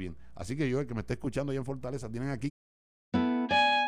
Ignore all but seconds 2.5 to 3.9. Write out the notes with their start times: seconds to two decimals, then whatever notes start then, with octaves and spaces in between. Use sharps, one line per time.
3.14 B3 E4 A4
3.51 D5 G#5